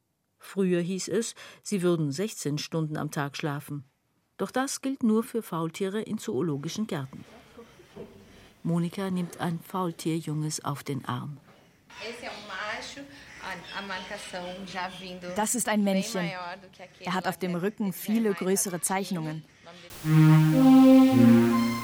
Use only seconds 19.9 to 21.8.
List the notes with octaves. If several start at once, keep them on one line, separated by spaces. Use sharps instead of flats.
D#3
C4
A#2
C6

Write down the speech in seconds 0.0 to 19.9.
Früher hieß es, sie würden 16 Stunden am Tag schlafen. Doch das gilt nur für Faultiere in zoologischen Gärten. Monika nimmt ein Faultierjunges auf den Arm. Das ist ein Männchen. Er hat auf dem Rücken viele größere Zeichnungen.